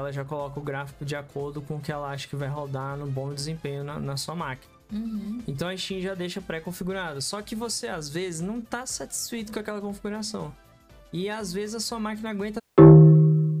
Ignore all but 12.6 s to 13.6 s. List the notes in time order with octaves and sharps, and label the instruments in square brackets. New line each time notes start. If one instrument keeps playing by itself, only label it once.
[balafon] D#3 E4 G4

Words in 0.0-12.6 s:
ela já coloca o gráfico de acordo com o que ela acha que vai rodar no bom desempenho na, na sua máquina. Uhum. Então a Steam já deixa pré-configurado. Só que você às vezes não tá satisfeito com aquela configuração. E às vezes a sua máquina aguenta